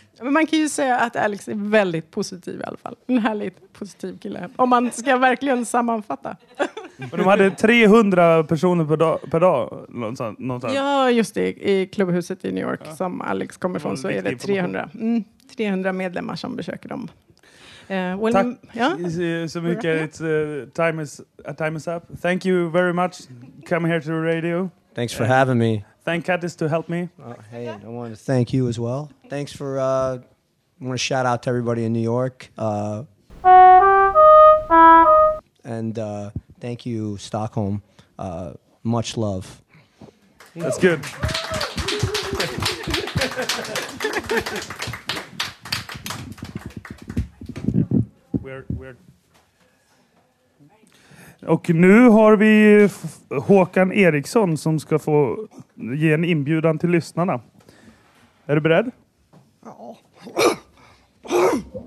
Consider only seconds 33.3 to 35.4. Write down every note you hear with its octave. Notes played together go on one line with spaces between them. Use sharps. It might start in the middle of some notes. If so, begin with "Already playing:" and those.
F#4
G4
D#5
E4
D#5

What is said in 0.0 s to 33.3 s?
Men man kan ju säga att Alex är väldigt positiv i alla fall. En härligt positiv kille. Om man ska verkligen sammanfatta. Men de hade 300 personer per dag, per dag någonstans. Ja, just det. I klubbhuset i New York som Alex kommer ifrån så är det viktig information. 300, mm, 300 medlemmar som besöker dem. Eh, well, Tack ja. så- så mycket. It's, uh, time, is, uh, time is up. Thank you very much. Come here to the radio. Thanks for having me. Thank Kattis to help me. Uh, hey, I want to thank you as well. Thanks for. Uh, I want to shout out to everybody in New York, uh,